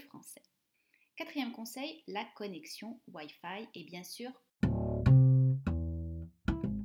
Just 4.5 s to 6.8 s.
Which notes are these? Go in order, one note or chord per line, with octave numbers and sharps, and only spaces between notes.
D1
C3
E2
E4
G#1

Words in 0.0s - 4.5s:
français. Quatrième conseil, la connexion Wi-Fi est bien sûr